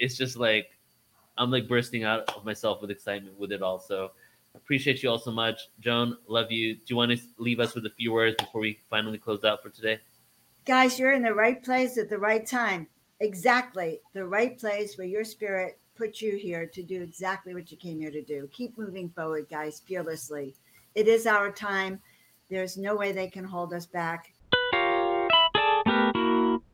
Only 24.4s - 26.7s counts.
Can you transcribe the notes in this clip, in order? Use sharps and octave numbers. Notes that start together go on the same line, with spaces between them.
B4
F4 G4 A#4 C#5 F5
E5 B5
G#4 A4 D5 A5
A3 B3 G4 A#4 B4
A#3 E4 F#4 A#4